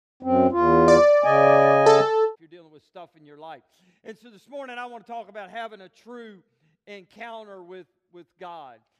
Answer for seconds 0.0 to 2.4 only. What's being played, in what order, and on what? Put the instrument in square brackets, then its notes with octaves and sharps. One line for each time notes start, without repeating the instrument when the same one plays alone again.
[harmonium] F#2 C4
E2 F4
[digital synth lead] D5
[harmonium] C#3 D#5 G#5
[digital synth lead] A4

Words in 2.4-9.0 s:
You're dealing with stuff in your life. And so this morning I want to talk about having a true encounter with, with God.